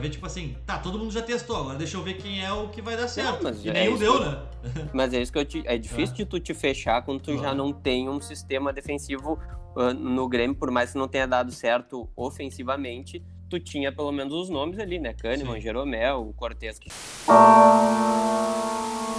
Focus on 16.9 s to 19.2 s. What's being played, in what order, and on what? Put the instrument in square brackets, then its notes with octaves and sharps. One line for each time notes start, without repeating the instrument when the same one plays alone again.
[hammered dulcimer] A#2 A3 D5 A#5